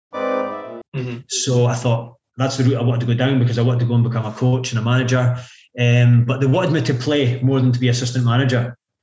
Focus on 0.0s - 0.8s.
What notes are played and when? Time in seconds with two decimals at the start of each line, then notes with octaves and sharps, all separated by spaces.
0.14 G#2 C4 D#4 B4 D5 D6
0.51 E5
0.64 A#2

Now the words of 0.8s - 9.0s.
Mm-hmm. So I thought that's the route I wanted to go down because I wanted to go and become a coach and a manager. Um, but they wanted me to play more than to be assistant manager.